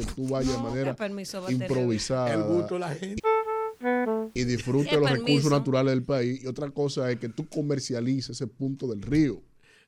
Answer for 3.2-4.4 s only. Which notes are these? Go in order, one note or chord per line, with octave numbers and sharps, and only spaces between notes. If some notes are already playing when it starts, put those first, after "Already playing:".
A4
A4
B3
A3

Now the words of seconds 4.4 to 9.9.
y disfrutes ¿Qué los permiso? recursos naturales del país, y otra cosa es que tú comercialices ese punto del río,